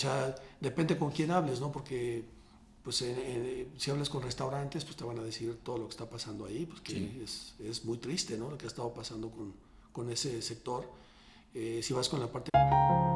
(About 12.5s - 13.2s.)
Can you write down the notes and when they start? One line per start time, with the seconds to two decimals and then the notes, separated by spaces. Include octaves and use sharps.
12.54 C#2 F5 G#5
12.72 G5 A#5
12.89 F3